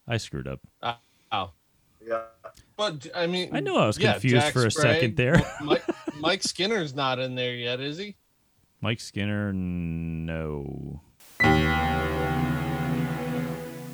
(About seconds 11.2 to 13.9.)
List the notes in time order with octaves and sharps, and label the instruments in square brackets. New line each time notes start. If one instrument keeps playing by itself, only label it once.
[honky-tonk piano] D#2 B6 [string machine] C#3 E3 B3